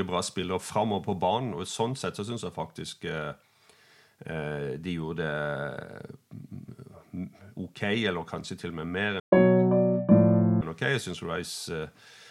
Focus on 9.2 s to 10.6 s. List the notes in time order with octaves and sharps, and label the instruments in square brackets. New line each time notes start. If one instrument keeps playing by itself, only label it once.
[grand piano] B2 F#3 C#5
D5
A2 F3 D5